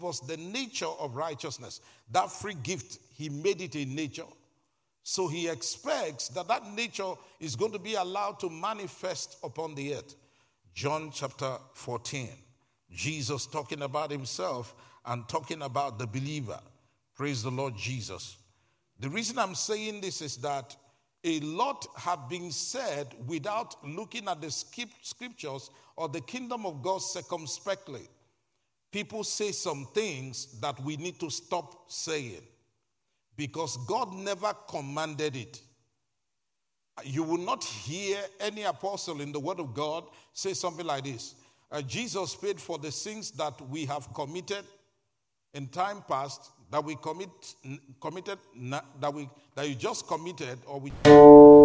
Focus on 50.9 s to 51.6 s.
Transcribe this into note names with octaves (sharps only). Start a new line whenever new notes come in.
D3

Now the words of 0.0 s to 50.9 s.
us the nature of righteousness. That free gift, He made it a nature. So He expects that that nature is going to be allowed to manifest upon the earth. John chapter 14. Jesus talking about Himself and talking about the believer. Praise the Lord Jesus. The reason I'm saying this is that a lot have been said without looking at the scriptures or the kingdom of God circumspectly. People say some things that we need to stop saying because God never commanded it. You will not hear any apostle in the Word of God say something like this uh, Jesus paid for the sins that we have committed in time past that we commit, committed, that, we, that you just committed or we